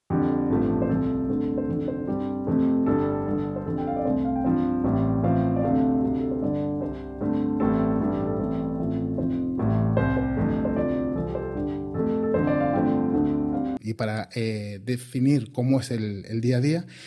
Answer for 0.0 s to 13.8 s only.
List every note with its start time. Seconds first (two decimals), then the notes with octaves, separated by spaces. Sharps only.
0.10 F2 D3 G3 G4
0.50 A1 G2 F3 A3 C4
0.82 C5
0.89 C2 C3 F3 C4 A4
1.29 G2 D3 A3 C4
1.58 C5
1.68 F1 F2 D3 A4
1.88 C5
2.07 G2 G3 C4 G4
2.47 F2 C3 A3 C4
2.86 G1 G2 G3 A4
3.26 G1 G2 D3
3.56 C5
3.66 G1 F2 D3 G3 A4
3.78 G5
3.87 F5
3.96 D5
4.05 C2 C3 A3 C4 C5
4.25 F5
4.36 G5
4.44 G2 F3 C4 F5
4.84 A1 A2 G3 C4
5.23 A1 A2 F3 C4 F5
5.56 D5
5.63 D2 C3 A3 C4 F5
6.02 D2 C3 G3
6.20 A4
6.31 C5
6.42 G1 G2 D3 D5
6.81 C2 C3 G3 C4 C5
7.21 G2 D3 A3 C4
7.60 A1 A2 G3 C4 A4
8.00 A1 G2 G3 A4
8.13 G4
8.27 A4
8.39 A1 A2 G3 C4
8.79 A1 A2 F3 A3 C4
9.18 F1 F2 F3 C4 C5
9.58 A1 A2 G3
9.97 C2 C3 G3 C5
10.17 C5
10.37 G1 F2 C3 A3
10.65 C5
10.76 D2 C3 F3 C4 D5
11.15 C2 C3 F3 A4
11.29 G4
11.35 C5
11.42 A4
11.55 G2 D3 G3 G4
11.94 F2 C3 A3 A4
12.23 A4
12.34 G1 F2 D3 C5
12.47 D5
12.60 F5
12.73 G2 D3 F3 A3 C4 G5
13.13 D2 D3 A3 C4
13.53 G3 C4 F5